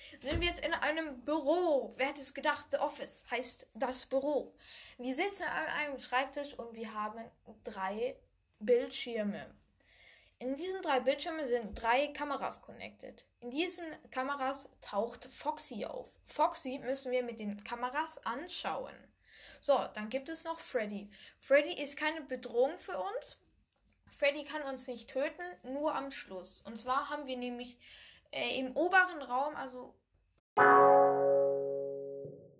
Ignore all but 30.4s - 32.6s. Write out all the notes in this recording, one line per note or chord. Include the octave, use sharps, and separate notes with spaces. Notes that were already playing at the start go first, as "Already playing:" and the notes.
C#3 F#3 B3 G#4